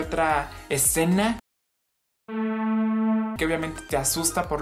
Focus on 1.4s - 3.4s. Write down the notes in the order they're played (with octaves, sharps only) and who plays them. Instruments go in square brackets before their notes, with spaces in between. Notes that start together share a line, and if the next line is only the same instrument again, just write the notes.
[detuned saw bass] A3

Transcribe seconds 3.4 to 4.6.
que obviamente te asusta por